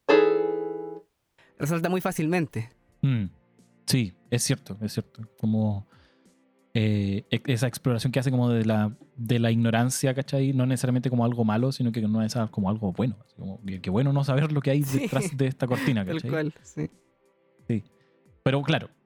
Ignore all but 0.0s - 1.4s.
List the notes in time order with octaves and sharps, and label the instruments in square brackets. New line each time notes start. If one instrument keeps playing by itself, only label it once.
[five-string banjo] E3 D#4 G#4 A4 C#5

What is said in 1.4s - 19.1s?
resalta muy fácilmente. Mm, Sí, es cierto, es cierto. Como eh, e- esa exploración que hace como de la, de la ignorancia, ¿cachai? No necesariamente como algo malo, sino que no es como algo bueno. Como que, que bueno no saber lo que hay Sí. detrás de esta cortina, Tal ¿cachai? cual, sí. Pero claro,